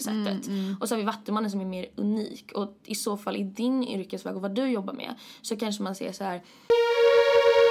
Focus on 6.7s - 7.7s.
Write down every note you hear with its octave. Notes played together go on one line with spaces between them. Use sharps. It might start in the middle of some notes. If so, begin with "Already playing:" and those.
Already playing: A#4
C#5